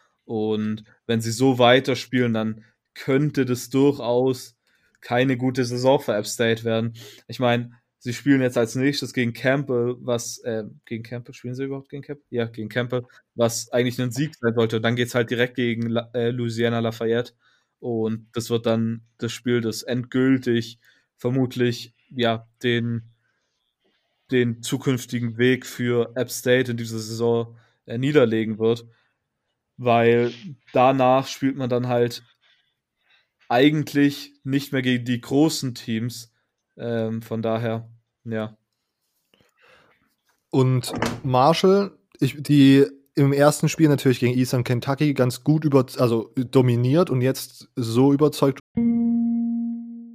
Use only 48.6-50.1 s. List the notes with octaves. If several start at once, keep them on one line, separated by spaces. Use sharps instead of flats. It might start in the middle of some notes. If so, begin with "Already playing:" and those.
A#3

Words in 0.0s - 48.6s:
Und wenn sie so weiterspielen, dann könnte das durchaus keine gute Saison für App State werden. Ich meine, Sie spielen jetzt als nächstes gegen Campbell, was, äh, gegen Campbell, spielen sie überhaupt gegen Campbell? Ja, gegen Campbell, was eigentlich ein Sieg sein sollte. Dann geht es halt direkt gegen La äh, Louisiana Lafayette. Und das wird dann das Spiel, das endgültig vermutlich, ja, den, den zukünftigen Weg für App State in dieser Saison äh, niederlegen wird. Weil danach spielt man dann halt eigentlich nicht mehr gegen die großen Teams, ähm, von daher, ja. Und Marshall, ich, die im ersten Spiel natürlich gegen Eastern Kentucky ganz gut über, also dominiert und jetzt so überzeugt.